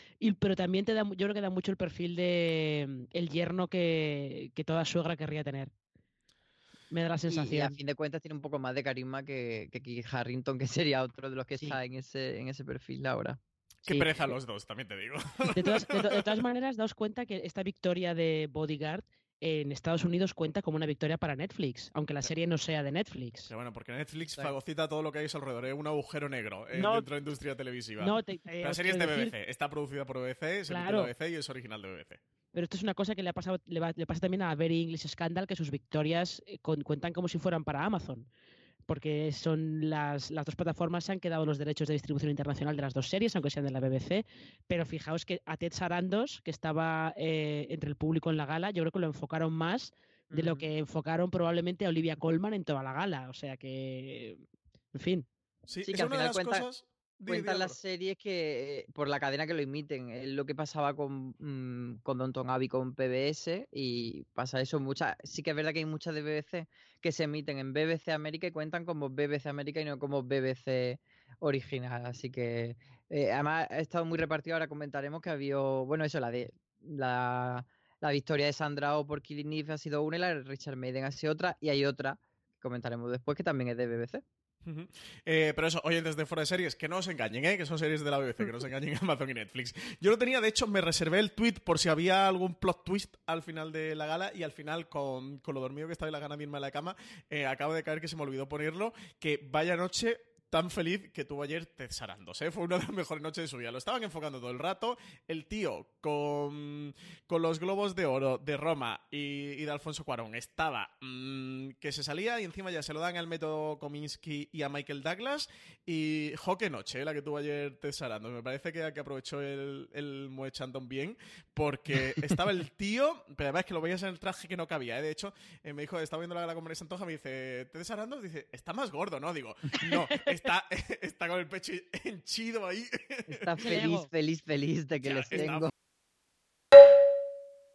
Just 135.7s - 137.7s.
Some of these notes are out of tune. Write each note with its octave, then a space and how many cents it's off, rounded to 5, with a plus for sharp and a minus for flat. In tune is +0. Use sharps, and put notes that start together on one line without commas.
C#5 +20